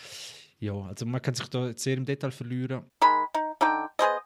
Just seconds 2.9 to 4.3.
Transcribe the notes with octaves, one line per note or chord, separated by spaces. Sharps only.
D#3 G#3 B5
D#4
D3 D#4 G5
B3 G#4 C5 D#5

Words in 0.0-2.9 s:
ja, also man kann sich da sehr im Detail verlieren.